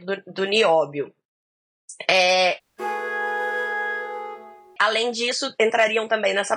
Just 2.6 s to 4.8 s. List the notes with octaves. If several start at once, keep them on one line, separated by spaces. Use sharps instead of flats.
A3 F#4 G#4 B4 G#5 G#6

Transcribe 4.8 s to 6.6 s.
além disso, entrariam também nessa